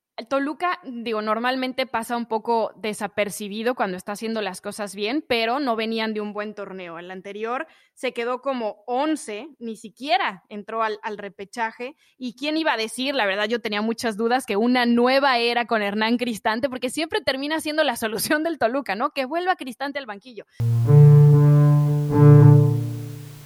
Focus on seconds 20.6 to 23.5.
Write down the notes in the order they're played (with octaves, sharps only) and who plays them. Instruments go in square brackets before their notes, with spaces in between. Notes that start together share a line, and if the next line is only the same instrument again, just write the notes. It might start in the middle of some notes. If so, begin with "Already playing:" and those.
Already playing: [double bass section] A#2
D3
D3
A#2 D3